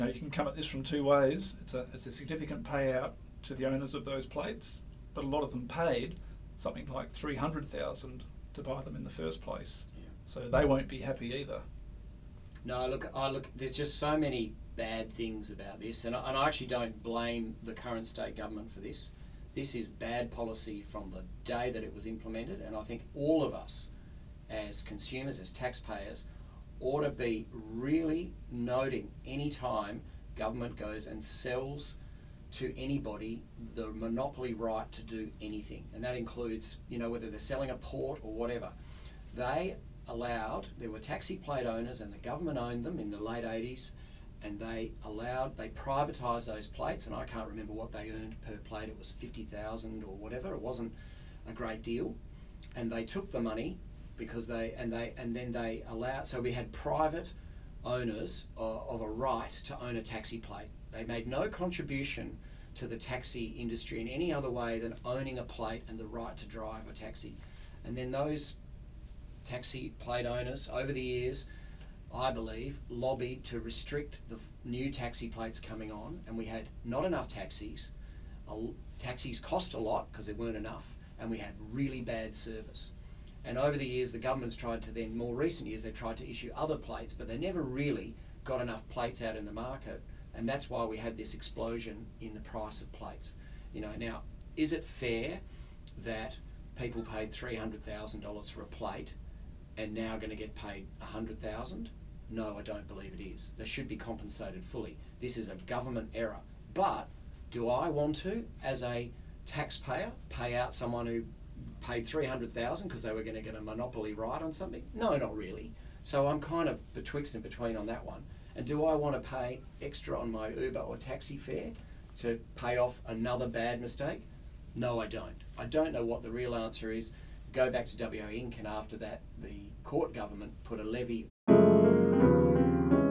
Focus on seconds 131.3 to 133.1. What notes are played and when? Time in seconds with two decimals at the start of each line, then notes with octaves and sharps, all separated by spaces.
131.48 F#2 C#3 F3 G#3 A3
131.84 A#3
132.12 C4
132.20 D#2 C#3 F3 B3
132.55 C4
132.91 C3 E3 G#3 C#4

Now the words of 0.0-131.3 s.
know you can come at this from two ways. It's a it's a significant payout to the owners of those plates, but a lot of them paid something like three hundred thousand to buy them in the first place. Yeah. So they won't be happy either. No, look, I look. There's just so many bad things about this, and I, and I actually don't blame the current state government for this. This is bad policy from the day that it was implemented, and I think all of us, as consumers, as taxpayers, ought to be really noting any time government goes and sells to anybody the monopoly right to do anything, and that includes, you know, whether they're selling a port or whatever. They allowed, there were taxi plate owners, and the government owned them in the late 80s, and they allowed, they privatised those plates, and I can't remember what they earned per plate, it was 50,000 or whatever, it wasn't a great deal, and they took the money because they, and they, and then they allowed, so we had private owners of, of a right to own a taxi plate. They made no contribution to the taxi industry in any other way than owning a plate and the right to drive a taxi. And then those taxi plate owners over the years, I believe, lobbied to restrict the new taxi plates coming on, and we had not enough taxis. Taxis cost a lot because there weren't enough, and we had really bad service. And over the years, the government's tried to then, more recent years, they've tried to issue other plates, but they never really got enough plates out in the market, and that's why we had this explosion in the price of plates. You know, now, is it fair that people paid three hundred thousand dollars for a plate and now going to get paid a hundred thousand? No, I don't believe it is. They should be compensated fully. This is a government error. But do I want to, as a taxpayer, pay out someone who paid three hundred thousand because they were going to get a monopoly right on something? No, not really. So I'm kind of betwixt and between on that one. And do I want to pay extra on my Uber or taxi fare to pay off another bad mistake? No, I don't. I don't know what the real answer is. Go back to WA Inc. and after that, the Court government put a levy